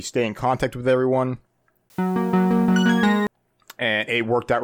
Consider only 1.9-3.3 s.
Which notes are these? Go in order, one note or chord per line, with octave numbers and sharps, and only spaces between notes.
F#3
A#3
F#3
A#3
F#3
F#6
A#3 G#6
G#3 A#6